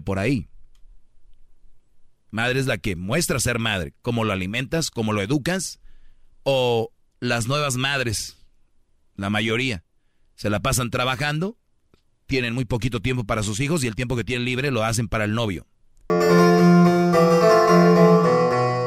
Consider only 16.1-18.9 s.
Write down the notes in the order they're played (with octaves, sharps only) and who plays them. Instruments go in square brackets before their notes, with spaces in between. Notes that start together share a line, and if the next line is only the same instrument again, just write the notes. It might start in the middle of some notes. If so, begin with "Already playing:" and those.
Already playing: [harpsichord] F2
D4
F3
F4
F3
F3
E3 G4
G4
A3
F4
F2 F4
E3
B2
B2